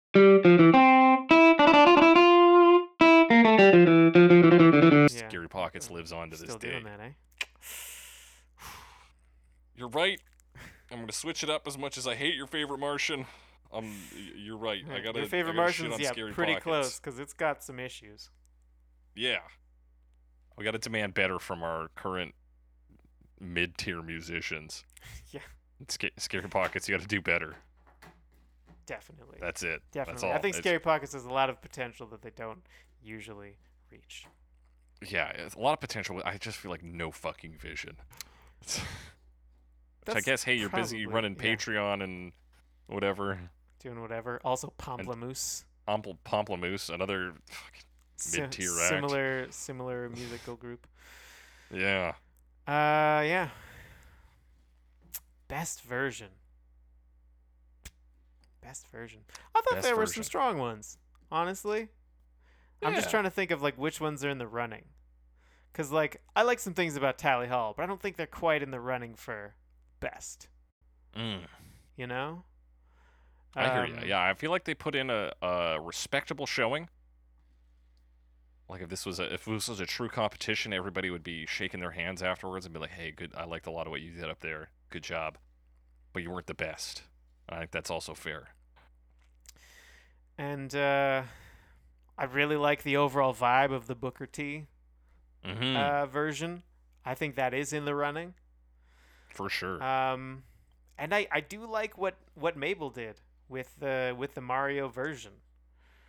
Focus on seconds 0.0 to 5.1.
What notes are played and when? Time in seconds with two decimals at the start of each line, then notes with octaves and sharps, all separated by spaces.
0.15 G3
0.45 F3
0.59 E3
0.74 C4
1.31 E4
1.59 D4
1.67 E4
1.74 D4
1.87 F4
1.97 D4
2.02 E4
2.16 F4
3.01 E4
3.30 A#3
3.45 A3
3.59 G3
3.73 F3
3.87 E3
4.15 F3
4.30 F3
4.44 E3
4.51 F3
4.60 E3
4.73 D3
4.82 E3
4.91 D3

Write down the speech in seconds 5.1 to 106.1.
Yeah. Scary Pockets lives on to this Still day. doing that, eh? You're right. I'm gonna switch it up as much as I hate your favorite Martian. Um, you're right. I gotta. your favorite I gotta shit Martian's on yeah, pretty Pockets. close because it's got some issues. Yeah. We got to demand better from our current mid-tier musicians. Yeah. Sca- Scary Pockets, you got to do better. Definitely. That's it. Definitely. That's all. I think It's- Scary Pockets has a lot of potential that they don't usually reach. Yeah, it's a lot of potential. I just feel like no fucking vision. Which I guess, hey, you're busy running yeah. Patreon and whatever. Doing whatever. Also, Pomplamoose. Pomple, Pomplamoose, another. Fucking, Si- mid-tier act. Similar, similar musical group. yeah. Uh, yeah. Best version. Best version. I thought Best there were version. some strong ones. Honestly, I'm just trying to think of like which ones are in the running. Cause like I like some things about Tally Hall, but I don't think they're quite in the running for best. Mm, You know? I hear Um, you. Yeah, I feel like they put in a, a respectable showing. Like if this was a if this was a true competition, everybody would be shaking their hands afterwards and be like, "Hey, good. I liked a lot of what you did up there. Good job." But you weren't the best. I think that's also fair. And uh, I really like the overall vibe of the Booker T hmm uh, version. I think that is in the running. For sure. Um, and I, I do like what, what Mabel did with the with the Mario version.